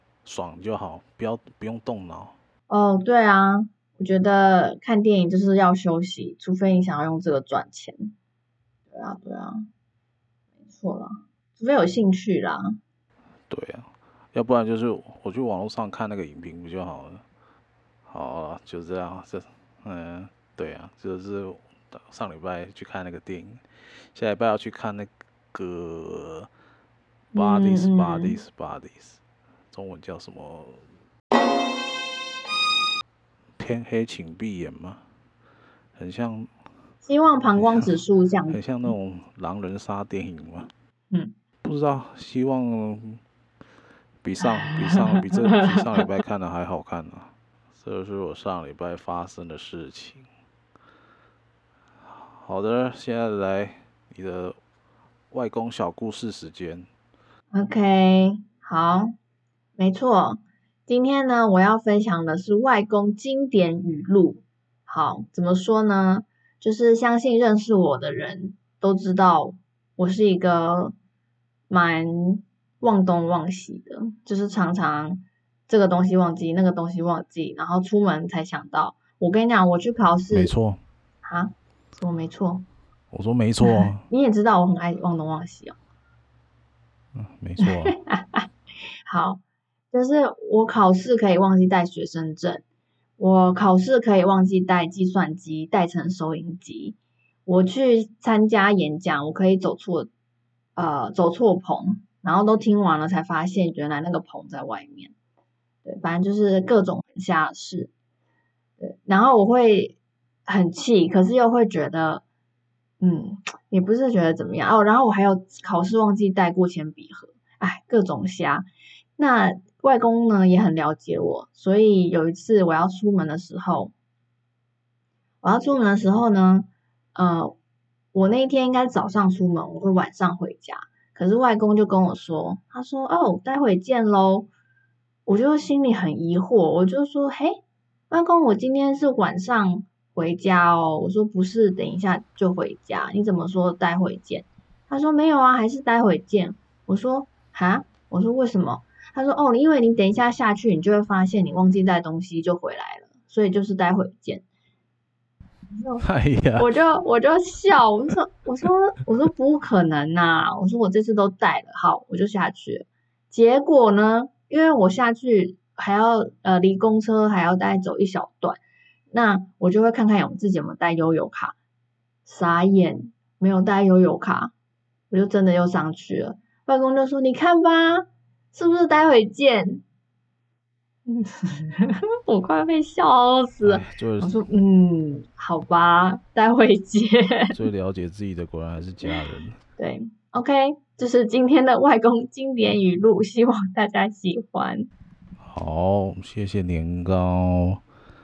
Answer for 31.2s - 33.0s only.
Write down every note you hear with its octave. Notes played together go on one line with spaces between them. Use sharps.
B3 C#4 F4 C5
D#6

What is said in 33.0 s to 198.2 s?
天黑请闭眼吗？很像。希望膀胱指数这样。很像那种狼人杀电影吗？嗯。不知道，希望比上 比上比这比上礼拜看的还好看呢、啊。这就是我上礼拜发生的事情。好的，现在来你的外公小故事时间。OK，好，没错。今天呢，我要分享的是外公经典语录。好，怎么说呢？就是相信认识我的人都知道，我是一个蛮忘东忘西的，就是常常这个东西忘记，那个东西忘记，然后出门才想到。我跟你讲，我去考试，没错。啊？我没错？我说没错。你也知道我很爱忘东忘西哦。嗯，没错。好。就是我考试可以忘记带学生证，我考试可以忘记带计算机，带成收音机。我去参加演讲，我可以走错，呃，走错棚，然后都听完了才发现原来那个棚在外面。对，反正就是各种很瞎的事。对，然后我会很气，可是又会觉得，嗯，也不是觉得怎么样哦。然后我还有考试忘记带过铅笔盒，哎，各种瞎。那外公呢也很了解我，所以有一次我要出门的时候，我要出门的时候呢，呃，我那一天应该早上出门，我会晚上回家。可是外公就跟我说，他说：“哦，待会见喽。”我就心里很疑惑，我就说：“嘿，外公，我今天是晚上回家哦。”我说：“不是，等一下就回家。”你怎么说待会见？他说：“没有啊，还是待会见。”我说：“哈？”我说：“为什么？”他说：“哦，因为你等一下下去，你就会发现你忘记带东西就回来了，所以就是待会见。”哎呀，我就我就笑，我说我说我说不可能呐、啊！我说我这次都带了，好，我就下去了。结果呢，因为我下去还要呃离公车还要再走一小段，那我就会看看有自己有没有带悠游卡，傻眼，没有带悠游卡，我就真的又上去了。外公就说：“你看吧。”是不是待会见？我快被笑死了。就是、我说，嗯，好吧，待会见。最了解自己的果然还是家人。对，OK，这是今天的外公经典语录， 希望大家喜欢。好，谢谢年糕。